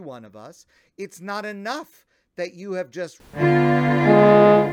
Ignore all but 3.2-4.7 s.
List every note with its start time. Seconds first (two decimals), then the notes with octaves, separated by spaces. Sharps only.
3.37 D3 B3 F4
4.07 G#3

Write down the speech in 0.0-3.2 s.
one of us, it's not enough that you have just